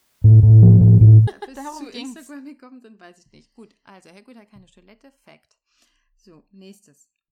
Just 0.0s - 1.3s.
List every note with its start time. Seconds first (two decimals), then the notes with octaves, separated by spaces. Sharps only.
0.24 A2
0.43 A2
0.62 F3
0.81 A2
1.01 A2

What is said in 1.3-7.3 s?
bis zu ging's. Instagram gekommen sind, weiß ich nicht. Gut, also Hagrid hat keine Toilette. Fact. So, nächstes.